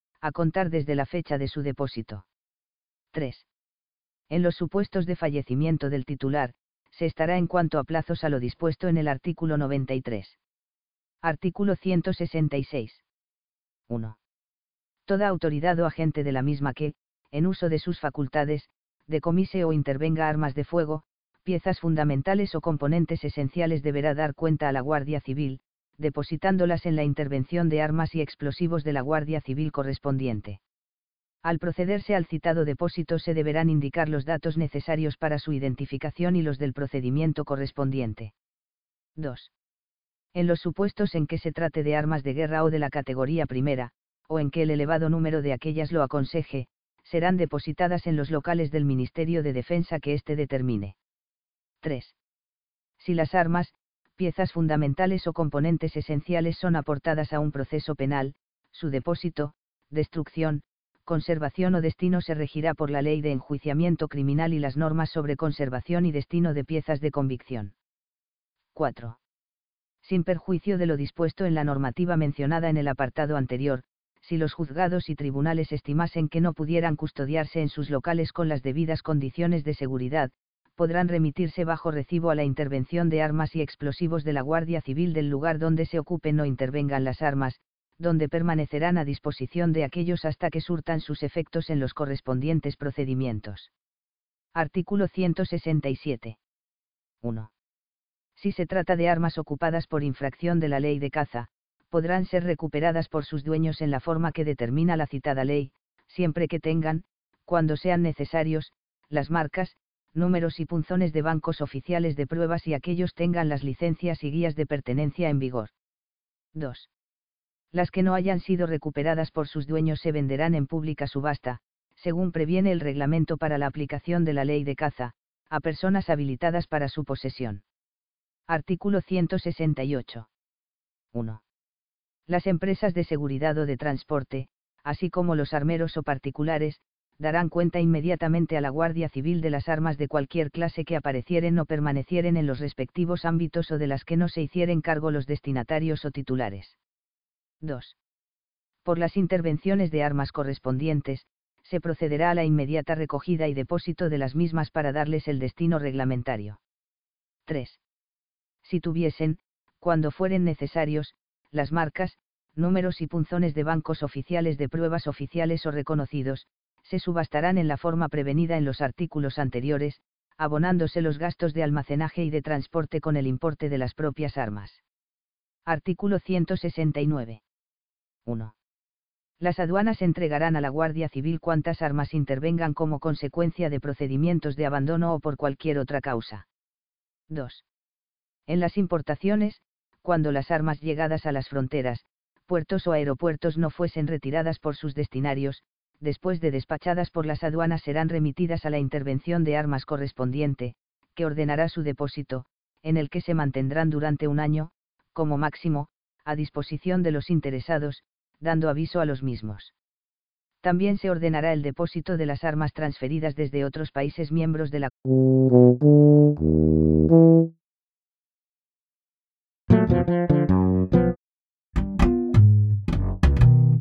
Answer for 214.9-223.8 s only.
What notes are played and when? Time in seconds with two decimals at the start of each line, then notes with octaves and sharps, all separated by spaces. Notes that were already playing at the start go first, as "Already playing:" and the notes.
215.06 C3
215.50 B2
215.82 D3
216.39 D#2
217.10 E3
219.70 A#2 F#3 A3
219.87 D#1 F2 B2 F3
220.08 F3
220.29 D3 F3
220.49 F#2
220.92 B1 F3 B3
221.76 G3 D4
221.99 B3 F4
222.34 G#2
222.88 F#1 D4
223.23 C#2
223.36 B2 D#3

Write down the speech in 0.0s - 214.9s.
a contar desde la fecha de su depósito. 3. En los supuestos de fallecimiento del titular, se estará en cuanto a plazos a lo dispuesto en el artículo 93. Artículo 166. 1. Toda autoridad o agente de la misma que, en uso de sus facultades, decomise o intervenga armas de fuego, piezas fundamentales o componentes esenciales deberá dar cuenta a la Guardia Civil, depositándolas en la intervención de armas y explosivos de la Guardia Civil correspondiente. Al procederse al citado depósito se deberán indicar los datos necesarios para su identificación y los del procedimiento correspondiente. 2. En los supuestos en que se trate de armas de guerra o de la categoría primera, o en que el elevado número de aquellas lo aconseje, serán depositadas en los locales del Ministerio de Defensa que éste determine. 3. Si las armas, piezas fundamentales o componentes esenciales son aportadas a un proceso penal, su depósito, destrucción, conservación o destino se regirá por la ley de enjuiciamiento criminal y las normas sobre conservación y destino de piezas de convicción. 4. Sin perjuicio de lo dispuesto en la normativa mencionada en el apartado anterior, si los juzgados y tribunales estimasen que no pudieran custodiarse en sus locales con las debidas condiciones de seguridad, podrán remitirse bajo recibo a la intervención de armas y explosivos de la Guardia Civil del lugar donde se ocupen o intervengan las armas, donde permanecerán a disposición de aquellos hasta que surtan sus efectos en los correspondientes procedimientos. Artículo 167. 1. Si se trata de armas ocupadas por infracción de la ley de caza, podrán ser recuperadas por sus dueños en la forma que determina la citada ley, siempre que tengan, cuando sean necesarios, las marcas, números y punzones de bancos oficiales de pruebas y aquellos tengan las licencias y guías de pertenencia en vigor. 2 las que no hayan sido recuperadas por sus dueños se venderán en pública subasta, según previene el reglamento para la aplicación de la ley de caza, a personas habilitadas para su posesión. Artículo 168. 1. Las empresas de seguridad o de transporte, así como los armeros o particulares, darán cuenta inmediatamente a la Guardia Civil de las armas de cualquier clase que aparecieren o permanecieren en los respectivos ámbitos o de las que no se hicieren cargo los destinatarios o titulares. 2. Por las intervenciones de armas correspondientes, se procederá a la inmediata recogida y depósito de las mismas para darles el destino reglamentario. 3. Si tuviesen, cuando fueren necesarios, las marcas, números y punzones de bancos oficiales de pruebas oficiales o reconocidos, se subastarán en la forma prevenida en los artículos anteriores, abonándose los gastos de almacenaje y de transporte con el importe de las propias armas. Artículo 169. 1. Las aduanas entregarán a la Guardia Civil cuantas armas intervengan como consecuencia de procedimientos de abandono o por cualquier otra causa. 2. En las importaciones, cuando las armas llegadas a las fronteras, puertos o aeropuertos no fuesen retiradas por sus destinarios, después de despachadas por las aduanas serán remitidas a la intervención de armas correspondiente, que ordenará su depósito, en el que se mantendrán durante un año, como máximo, a disposición de los interesados, dando aviso a los mismos. También se ordenará el depósito de las armas transferidas desde otros países miembros de la